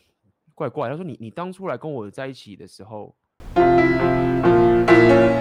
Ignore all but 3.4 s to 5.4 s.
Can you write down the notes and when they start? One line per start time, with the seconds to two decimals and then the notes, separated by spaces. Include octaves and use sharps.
3.56 C3 F3 F4
3.78 E4
3.99 C3 F3
4.43 A#2 F3
4.88 A#2 F3 E4
5.09 C#4